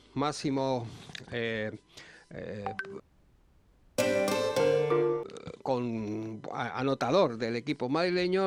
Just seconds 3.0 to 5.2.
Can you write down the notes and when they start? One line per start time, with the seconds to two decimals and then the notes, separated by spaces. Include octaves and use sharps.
3.98 G3 C4 D4 C5
4.28 A4 C5 D6
4.56 D3 A#4 C5
4.90 F4 A#4 D6